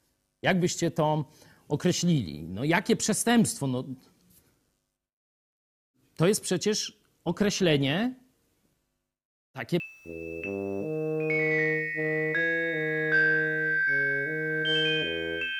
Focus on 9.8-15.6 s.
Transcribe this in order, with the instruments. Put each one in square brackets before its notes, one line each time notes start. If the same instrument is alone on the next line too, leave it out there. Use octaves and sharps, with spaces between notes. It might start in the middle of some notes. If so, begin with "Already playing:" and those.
Already playing: [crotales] E7
[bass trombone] E2
[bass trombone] G2 [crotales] E7
[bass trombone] D#3
[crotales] D#7
C#7
B6
B6
A#6
[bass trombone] D#3
[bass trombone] E3 [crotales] G#6
[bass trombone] D#3
[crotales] G6
[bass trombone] C#3 [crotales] C#7
[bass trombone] D#3
[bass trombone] D#3 [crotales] G7
[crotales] E7
D#7
E7
[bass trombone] E2
[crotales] E7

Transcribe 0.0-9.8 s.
Jak byście to określili? No, jakie przestępstwo? No, to jest przecież określenie takie